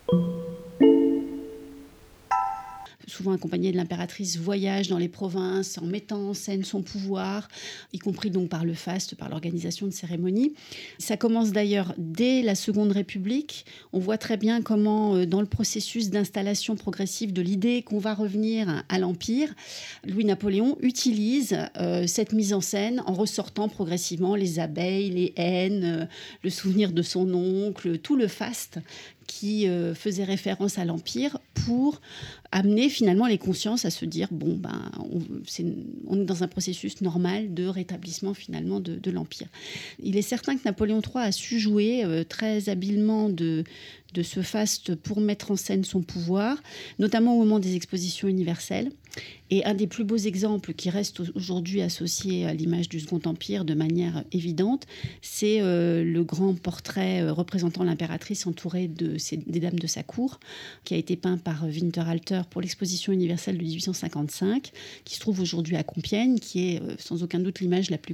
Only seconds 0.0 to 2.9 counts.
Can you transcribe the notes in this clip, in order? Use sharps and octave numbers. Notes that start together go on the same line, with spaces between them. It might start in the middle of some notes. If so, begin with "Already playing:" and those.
F3 B4
C#4 E4 A4
G5 A5 B5 E6